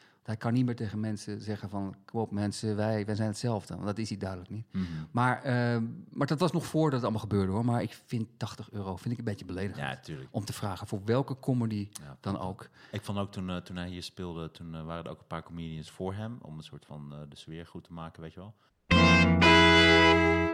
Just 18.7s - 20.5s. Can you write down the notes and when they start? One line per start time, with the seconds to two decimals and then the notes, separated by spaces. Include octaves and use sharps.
18.91 F2 E3 A#3 C5
19.42 E4 G#4 B4